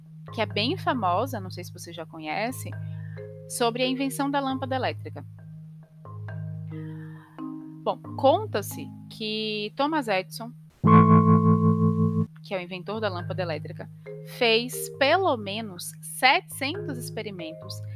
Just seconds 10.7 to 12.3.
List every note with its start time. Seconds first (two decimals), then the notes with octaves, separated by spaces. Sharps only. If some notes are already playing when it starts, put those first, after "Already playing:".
10.84 G#2 E3 A3 A4 C6 C#6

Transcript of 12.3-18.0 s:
que é o inventor da lâmpada elétrica, fez pelo menos 700 experimentos